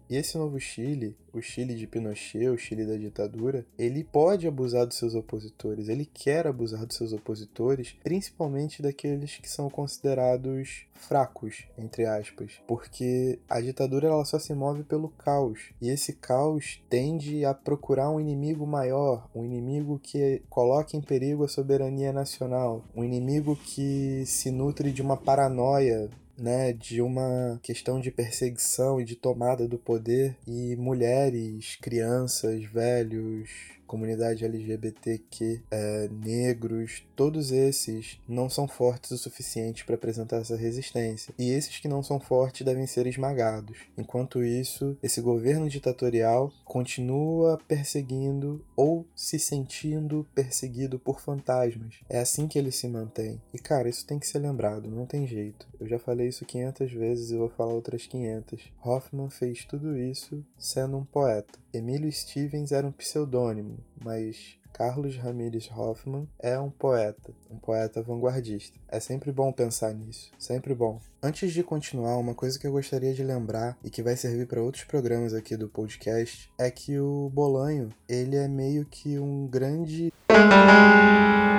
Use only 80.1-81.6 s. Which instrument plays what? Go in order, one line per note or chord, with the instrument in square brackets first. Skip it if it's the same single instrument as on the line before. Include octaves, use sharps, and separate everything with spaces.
[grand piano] A3
G#3
G3
G#3